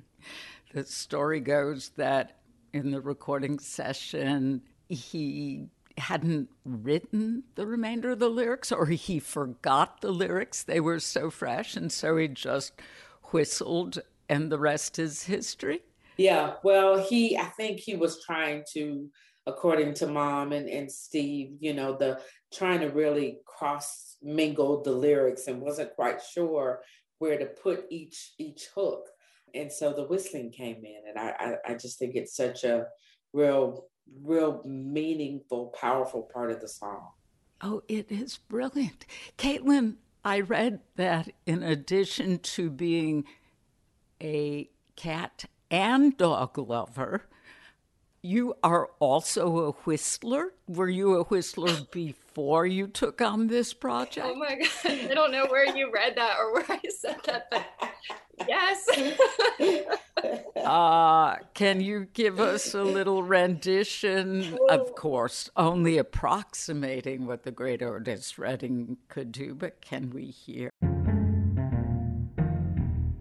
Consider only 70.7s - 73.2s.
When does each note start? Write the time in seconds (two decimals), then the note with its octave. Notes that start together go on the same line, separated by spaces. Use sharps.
70.82 F2 C#3 F3
71.04 E1 F#2 G#3 A3
71.57 C3
71.72 E1 A#2
72.38 F1 D#3 F3
72.77 D#1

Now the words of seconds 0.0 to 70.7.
The story goes that in the recording session, he hadn't written the remainder of the lyrics or he forgot the lyrics. They were so fresh. And so he just whistled, and the rest is history. Yeah. Well, he, I think he was trying to, according to mom and, and Steve, you know, the trying to really cross mingle the lyrics and wasn't quite sure where to put each each hook. And so the whistling came in, and I, I, I just think it's such a real real meaningful, powerful part of the song. Oh, it is brilliant. Caitlin, I read that in addition to being a cat and dog lover, you are also a whistler. Were you a whistler before you took on this oh project? Oh my God. I don't know where you read that or where I said that, but yes. uh, can you give us a little rendition? Of course, only approximating what the great artist Redding could do, but can we hear